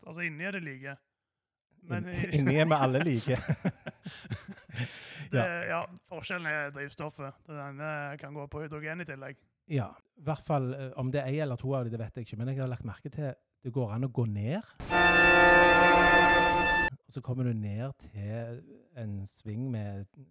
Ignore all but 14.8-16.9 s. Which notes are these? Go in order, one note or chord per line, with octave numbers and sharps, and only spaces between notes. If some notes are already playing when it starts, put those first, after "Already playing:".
D3 E3 F3 A5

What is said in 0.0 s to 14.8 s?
Altså, inni er det like. Men Inn- Inni er vi alle like. det, ja, forskjellen er drivstoffet. Den ene kan gå på hydrogen i tillegg. Ja, i hvert fall eh, om det er ei eller to av de, det vet jeg ikke. Men jeg har lagt merke til det går an å gå ned,